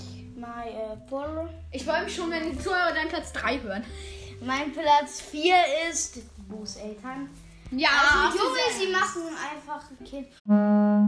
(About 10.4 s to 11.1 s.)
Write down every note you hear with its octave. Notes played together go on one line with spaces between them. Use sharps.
G#3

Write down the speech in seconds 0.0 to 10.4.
My, äh, Four. Ich freue mich schon, wenn die Zuhörer deinen Platz 3 hören. Mein Platz 4 ist Bo's Eltern. Ja, also, sie Junge, sie machen einfach ein Kind.